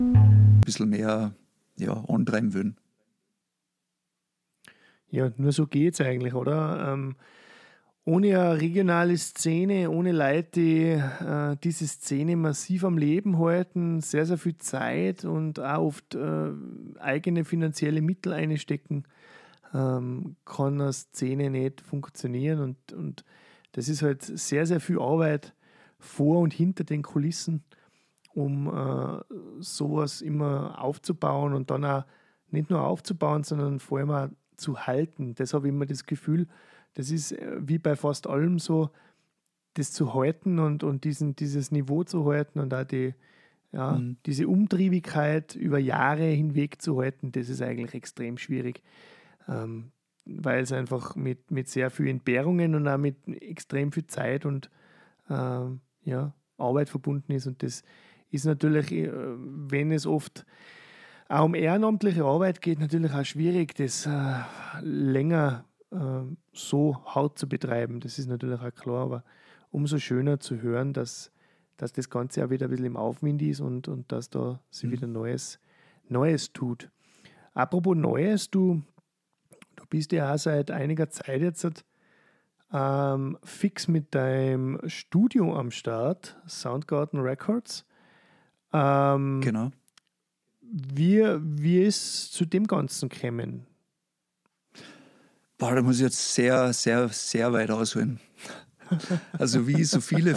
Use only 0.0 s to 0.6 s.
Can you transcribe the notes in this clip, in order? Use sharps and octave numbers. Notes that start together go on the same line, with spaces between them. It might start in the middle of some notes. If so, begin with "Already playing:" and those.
Already playing: B3
G#2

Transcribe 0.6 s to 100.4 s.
bisschen mehr ja, antreiben würden. Ja, nur so geht es eigentlich, oder? Ähm, ohne eine regionale Szene, ohne Leute, die äh, diese Szene massiv am Leben halten, sehr, sehr viel Zeit und auch oft äh, eigene finanzielle Mittel einstecken, ähm, kann eine Szene nicht funktionieren. Und, und das ist halt sehr, sehr viel Arbeit vor und hinter den Kulissen um äh, sowas immer aufzubauen und dann auch nicht nur aufzubauen, sondern vor allem auch zu halten. Das habe ich immer das Gefühl, das ist äh, wie bei fast allem so, das zu halten und, und diesen, dieses Niveau zu halten und auch die, ja, mhm. diese Umtriebigkeit über Jahre hinweg zu halten, das ist eigentlich extrem schwierig. Ähm, weil es einfach mit, mit sehr vielen Entbehrungen und auch mit extrem viel Zeit und äh, ja, Arbeit verbunden ist. Und das ist natürlich, äh, wenn es oft auch um ehrenamtliche Arbeit geht, natürlich auch schwierig, das äh, länger äh, so hart zu betreiben. Das ist natürlich auch klar, aber umso schöner zu hören, dass, dass das Ganze auch wieder ein bisschen im Aufwind ist und, und dass da sich mhm. wieder Neues, Neues tut. Apropos Neues, du, du bist ja auch seit einiger Zeit jetzt ähm, fix mit deinem Studio am Start, Soundgarden Records. Ähm, genau. Wie, wie ist zu dem Ganzen gekommen? Boah, da muss ich jetzt sehr, sehr, sehr weit ausholen. Also wie so viele